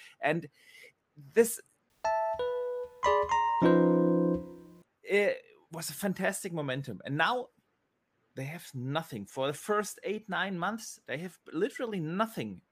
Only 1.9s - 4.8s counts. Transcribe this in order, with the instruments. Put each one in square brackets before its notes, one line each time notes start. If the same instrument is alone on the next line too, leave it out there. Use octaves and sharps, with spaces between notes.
[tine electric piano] E5 A5
B4
G#4 D5 B5 C6
A#5 C6
F3 C#4 D#4 F4 B4 C5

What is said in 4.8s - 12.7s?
uh, was a fantastic momentum. And now they have nothing for the first eight, nine months. They have literally nothing.